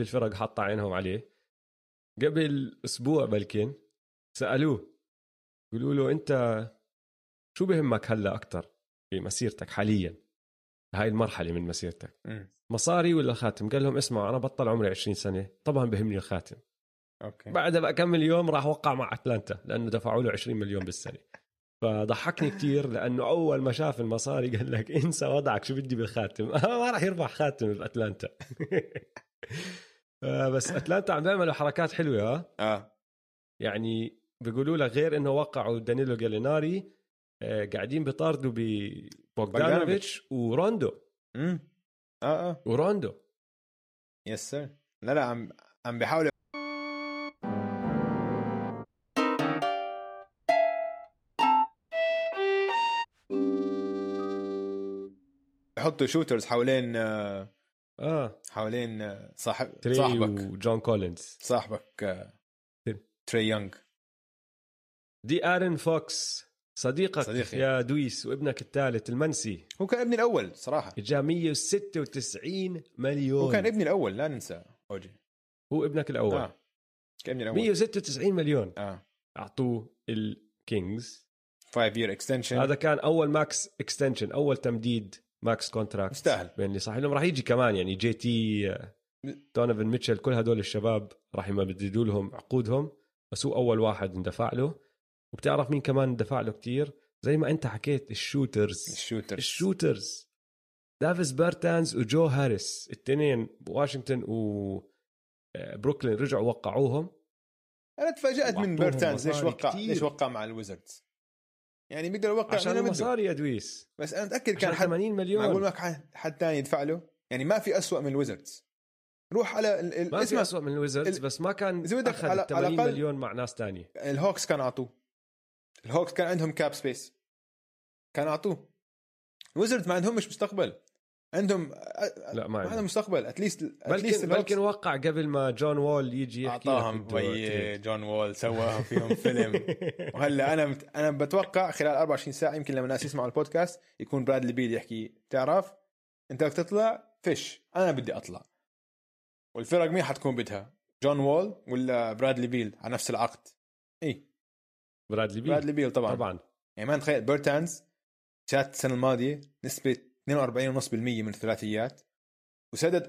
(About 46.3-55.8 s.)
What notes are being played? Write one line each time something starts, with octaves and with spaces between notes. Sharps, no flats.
D4 C#6
G#2 G3 B3
A1 D2 A#3
C4 D#4 A#4 B4
F2 D3 D#3 C#4
G4 D5 F5
E5 F5 G#5
C4 A5 A#5
E5
G4
A#5
G2 C4 C#4 G4
D#6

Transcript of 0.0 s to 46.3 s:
الفرق حاطة عينهم عليه. قبل أسبوع بلكن سألوه يقولوا له أنت شو بهمك هلا أكثر في مسيرتك حاليا؟ هاي المرحلة من مسيرتك. مم. مصاري ولا خاتم؟ قال لهم اسمعوا أنا بطل عمري 20 سنة طبعا بهمني الخاتم. أوكي. بعدها بقى كم يوم راح وقع مع أتلانتا لأنه دفعوا له 20 مليون بالسنة. فضحكني كتير لأنه أول ما شاف المصاري قال لك انسى وضعك شو بدي بالخاتم. ما راح يربح خاتم بأتلانتا. آه، بس أتلانتا عم بيعملوا حركات حلوة ها؟ آه. يعني بيقولوا لك غير إنه وقعوا دانيلو جاليناري آه، قاعدين بيطاردوا ببوغدانوفيتش وروندو امم آه آه. وروندو yes sir لا لا عم عم بيحاولوا